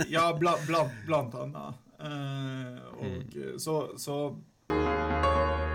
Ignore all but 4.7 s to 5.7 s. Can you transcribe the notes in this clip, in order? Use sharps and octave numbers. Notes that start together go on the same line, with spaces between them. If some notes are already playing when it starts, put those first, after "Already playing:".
Already playing: D#2 D#3 F#3 G#4
D#2
D#2
C#5
D#2